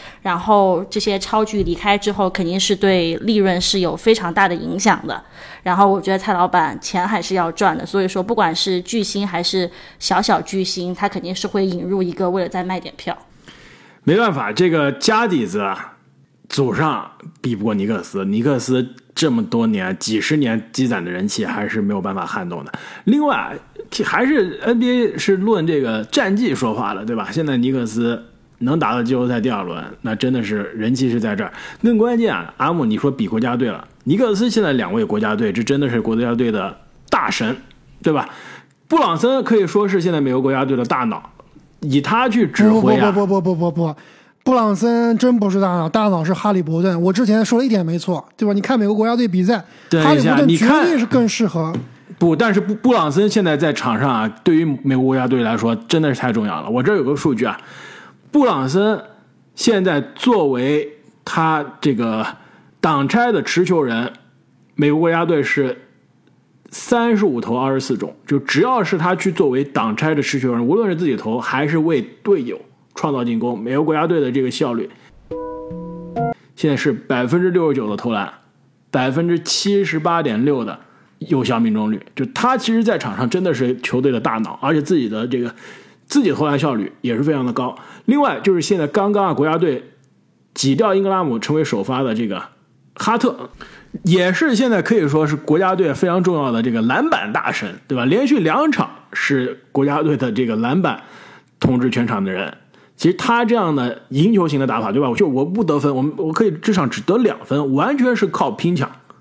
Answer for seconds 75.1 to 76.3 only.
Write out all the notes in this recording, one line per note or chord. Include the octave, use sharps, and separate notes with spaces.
D#4 B4
F3
D3 D#3 B3 A#4 F5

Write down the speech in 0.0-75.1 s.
然后这些超巨离开之后，肯定是对利润是有非常大的影响的。然后我觉得蔡老板钱还是要赚的，所以说不管是巨星还是小小巨星，他肯定是会引入一个为了再卖点票。没办法，这个家底子祖上比不过尼克斯。尼克斯这么多年、几十年积攒的人气，还是没有办法撼动的。另外，还是 NBA 是论这个战绩说话的，对吧？现在尼克斯能打到季后赛第二轮，那真的是人气是在这儿。更关键啊，阿姆，你说比国家队了，尼克斯现在两位国家队，这真的是国家队的大神，对吧？布朗森可以说是现在美国国家队的大脑。以他去指挥啊！不不不不不不不，布朗森真不是大脑，大脑是哈利伯顿。我之前说了一点没错，对吧？你看美国国家队比赛，哈利伯顿绝对是更适合。不，但是布布朗森现在在场上啊，对于美国国家队来说真的是太重要了。我这有个数据啊，布朗森现在作为他这个挡拆的持球人，美国国家队是。三十五投二十四中，就只要是他去作为挡拆的持球人，无论是自己投还是为队友创造进攻，美国国家队的这个效率